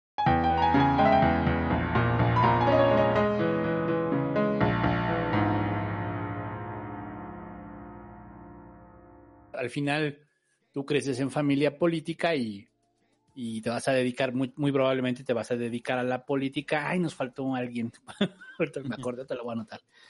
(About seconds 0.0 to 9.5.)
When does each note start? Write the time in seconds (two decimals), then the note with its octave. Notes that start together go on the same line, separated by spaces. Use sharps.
0.18 G#5
0.26 E2 G5
0.44 G5
0.50 B3
0.57 A#5
0.62 G#5
0.74 C#3
0.80 G#5
0.98 G#3 G5
1.05 E5
1.12 G5
1.22 E2
1.47 E2
1.70 A#1
1.95 A#2
2.19 A#1
2.36 B5
2.43 A#2 A#5
2.61 G#5
2.67 C#4 D#5
2.79 C#5
2.91 G#3
2.97 D#5
3.15 G#3 D#5
3.39 E3
3.64 E3
3.88 E3
4.12 C#3
4.36 G#3
4.61 A#1
4.84 A#1
5.08 E3
5.33 G#2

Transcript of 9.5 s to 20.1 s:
al final tú creces en familia política y, y te vas a dedicar, muy, muy probablemente te vas a dedicar a la política. Ay, nos faltó alguien. Ahorita me acuerdo, te lo voy a anotar.